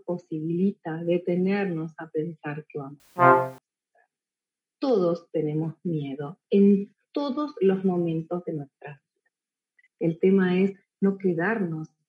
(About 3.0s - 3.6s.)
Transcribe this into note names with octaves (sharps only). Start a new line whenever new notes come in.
C3 F3